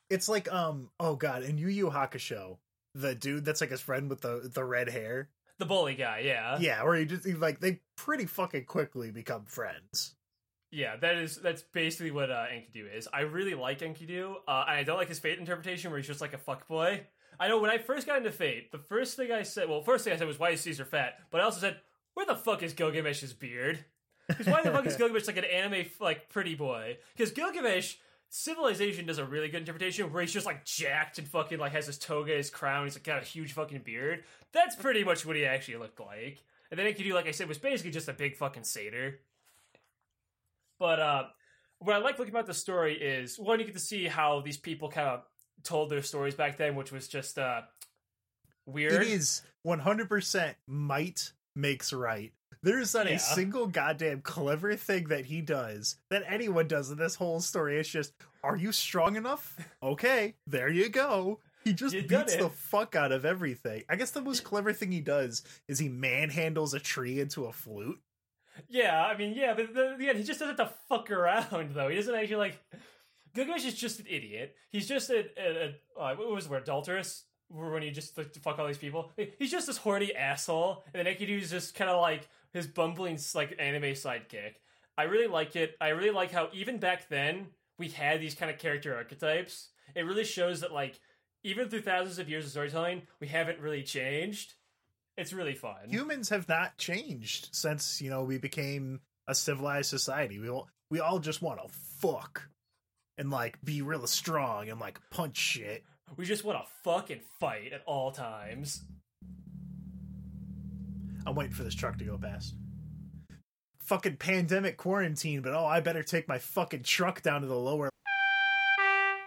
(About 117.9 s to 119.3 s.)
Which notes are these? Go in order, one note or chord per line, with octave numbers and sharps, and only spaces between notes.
G5
G4